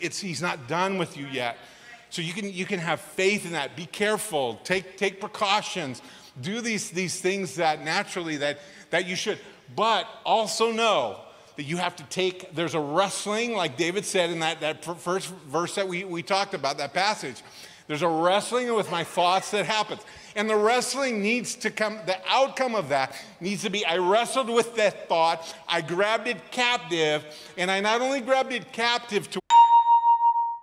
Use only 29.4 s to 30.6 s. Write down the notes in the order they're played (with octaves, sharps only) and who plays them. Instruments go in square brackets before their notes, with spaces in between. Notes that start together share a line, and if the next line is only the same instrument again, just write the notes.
[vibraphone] A#5